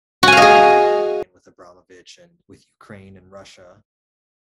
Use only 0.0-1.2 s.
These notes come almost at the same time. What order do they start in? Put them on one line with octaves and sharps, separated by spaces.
F#4 G#5 F5 D#5 G#4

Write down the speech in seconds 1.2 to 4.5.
and with Abramovich and with Ukraine and Russia.